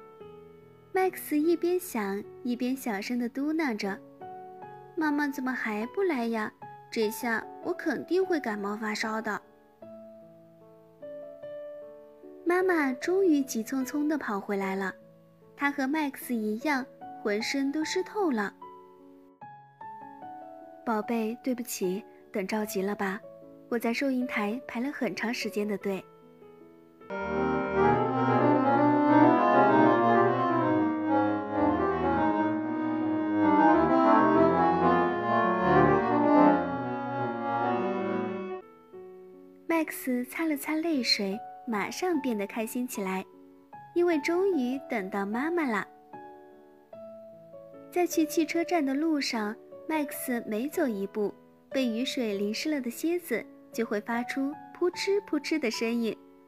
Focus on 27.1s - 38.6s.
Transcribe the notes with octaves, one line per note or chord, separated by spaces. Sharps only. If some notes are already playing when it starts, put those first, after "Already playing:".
Already playing: G3 A#4
D#2
C4
G3
D#2
G4
B2 G#4
C4 A4
B2 A#4
A#2 G#4
C4 D4
C4
A#2 C#4
B2 D4
C4
B2 D#4
B3 E4
G#3 F4
C3 C#4
A#2 D#4
A#3 F4
A#2 F4
G#4
B2 G4
C4 F#4
F4
B2 E4
G#2 D#4
A#3
G#2
G#2 C#4
G#3
G#2
E2 D4
E3 F4
G4
E2 F#4
A2 C#4
G#3 D#4
A2 D#4
A#2
B3
A#2
G#2
G#3
G#2
G3 D4
E3 D#4
F4
D#2 E4
C4 E4
A3 D4
D#4
C3
F2 E4
E3
F#4
F2
B3 F4
G#3
A#2
A3
F#3
D2
F#4
A#2 G4
A#3 G4
F#4
A#2 D4
G#3 D4
F3 C4
C#4
F2
B2
B3
B2
A#2
A#3
A#2
B3 F#4
G3
A2
B3
G3